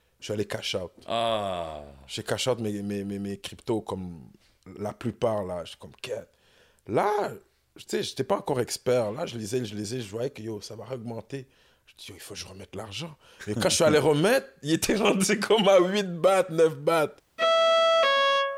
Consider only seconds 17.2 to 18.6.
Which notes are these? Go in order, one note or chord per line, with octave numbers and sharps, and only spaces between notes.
E5
C#5